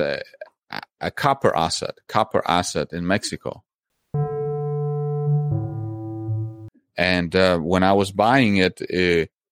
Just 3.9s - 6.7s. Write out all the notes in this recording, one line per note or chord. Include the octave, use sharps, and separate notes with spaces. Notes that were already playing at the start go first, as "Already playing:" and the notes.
D3
A2